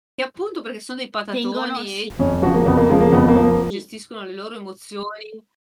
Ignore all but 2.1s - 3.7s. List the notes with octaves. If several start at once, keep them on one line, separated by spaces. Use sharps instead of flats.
F2 C#4
C#3 F3 F#4
A#3
F2 B3
A#3
C#3 F3 G#3
A#3
F2 B3
A#3
F3
A#3